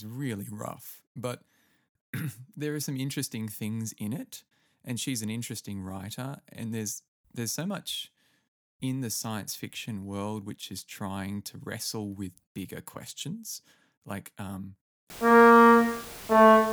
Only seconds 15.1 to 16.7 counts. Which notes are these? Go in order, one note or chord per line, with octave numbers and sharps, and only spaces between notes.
A#3
A3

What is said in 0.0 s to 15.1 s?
really rough, but there are some interesting things in it, and she's an interesting writer, and there's there's so much in the science fiction world which is trying to wrestle with bigger questions, like um.